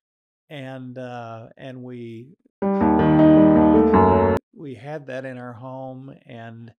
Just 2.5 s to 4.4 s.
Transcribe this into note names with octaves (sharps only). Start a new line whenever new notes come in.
G3
D#2
D#3
D#4
G3
D#2
A3
F#2
F#3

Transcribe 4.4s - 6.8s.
we had that in our home. And